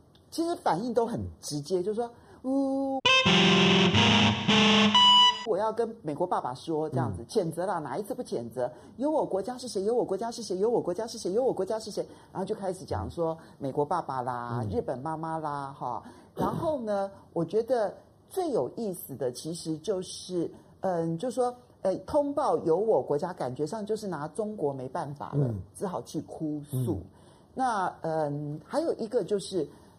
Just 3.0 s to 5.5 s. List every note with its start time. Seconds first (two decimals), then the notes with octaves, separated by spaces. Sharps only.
3.06 B4 C5
3.26 F3 G3
3.94 G#2 A#3
4.49 G#3 A4
4.95 B5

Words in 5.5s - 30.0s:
我要跟美国爸爸说这样子，谴责了，哪一次不谴责？有我国家是谁？有我国家是谁？有我国家是谁？有我国家是谁？然后就开始讲说美国爸爸啦，日本妈妈啦，哈。然后呢，我觉得最有意思的其实就是，嗯，就说，哎，通报有我国家，感觉上就是拿中国没办法了，只好去哭诉。那嗯，还有一个就是